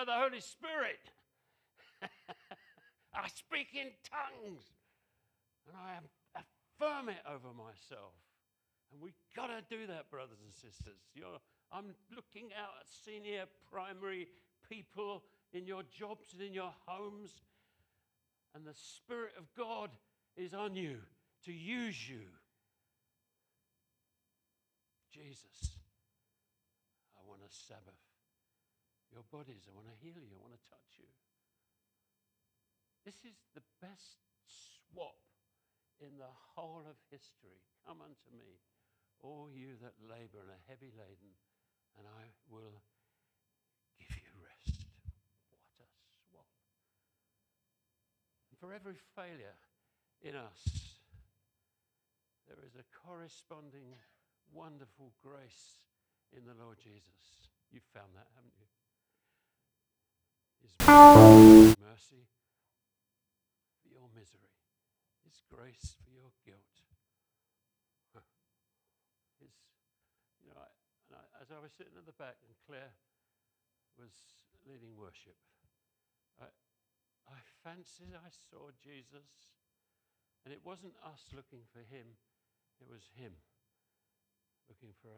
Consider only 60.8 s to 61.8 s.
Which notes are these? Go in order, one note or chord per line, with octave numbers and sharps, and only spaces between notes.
D4
A2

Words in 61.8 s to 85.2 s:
mercy for your misery, His grace for your guilt. His, you know, I, and I, as I was sitting at the back and Claire was leading worship, I, I fancied I saw Jesus, and it wasn't us looking for Him, it was Him looking for